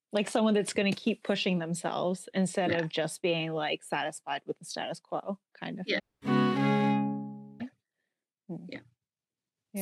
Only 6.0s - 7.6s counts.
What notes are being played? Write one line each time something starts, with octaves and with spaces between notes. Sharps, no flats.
C#3 G#3 B3 F#4
C#3 G#3 C#4 G#4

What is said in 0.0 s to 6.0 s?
like someone that's going to keep pushing themselves instead Yeah. of just being like satisfied with the status quo kind of Yeah.